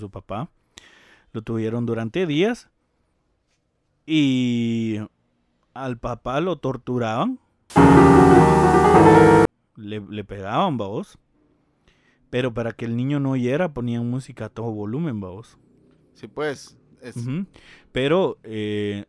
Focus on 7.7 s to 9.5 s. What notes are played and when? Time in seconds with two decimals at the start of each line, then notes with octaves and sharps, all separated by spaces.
7.76 F1 D#2 C#3 F#3 G#4
7.97 G4
8.16 F#4
8.31 F#4
8.35 D#2 D#3 F#3 G4
8.63 F#4
8.74 G4
8.84 G#4
8.94 G#1 G#2 E3 A4
9.06 A4
9.14 A#4